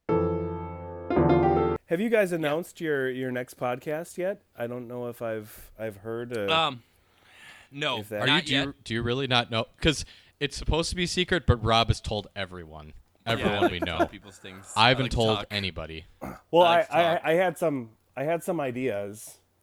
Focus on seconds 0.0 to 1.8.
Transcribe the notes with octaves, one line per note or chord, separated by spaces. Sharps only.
F2 E3 A4
F4
E2 D3 F3 E4
F4
G4
A4